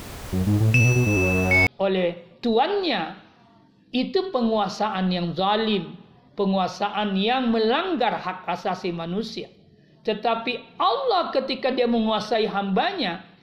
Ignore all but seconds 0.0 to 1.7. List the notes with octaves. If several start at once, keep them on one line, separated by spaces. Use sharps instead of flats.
F#2
G#2
A2
B2 E7
A2
B2
B2
G#2
F#2
C#7